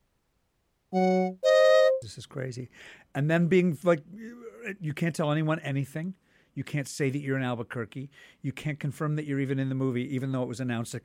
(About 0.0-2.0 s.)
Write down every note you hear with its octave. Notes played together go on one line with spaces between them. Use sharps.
F#3 F#5
C5 D#5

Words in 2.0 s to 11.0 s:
This is crazy. And then being like, you can't tell anyone anything. You can't say that you're in Albuquerque. You can't confirm that you're even in the movie, even though it was announced at